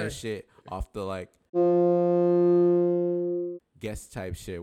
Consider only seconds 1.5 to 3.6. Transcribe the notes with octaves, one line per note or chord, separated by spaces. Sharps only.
F3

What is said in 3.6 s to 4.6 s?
guest type shit.